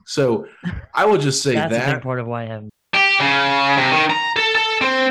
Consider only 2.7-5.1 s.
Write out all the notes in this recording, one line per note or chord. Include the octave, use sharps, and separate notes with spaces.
G4
C#3
C3
D#3
A#5
A4
A4
C4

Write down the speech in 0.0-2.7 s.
So I will just say That's that part of why I have him